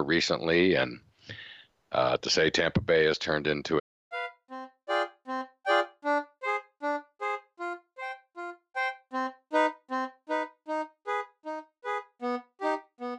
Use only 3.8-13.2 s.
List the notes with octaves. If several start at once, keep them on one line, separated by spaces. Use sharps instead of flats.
B4 F5
C4
F4 G#4 D5 G5
C4
F4 G#4 D5 G5
D4
G#4 C5
D4
G#4 C5
F4
C5 G5
F4
C5 G5
C4
D#4 B4
C4
D#4 B4
D#4
G#4 B4
D#4
G#4 B4
B3
D#4 G4
B3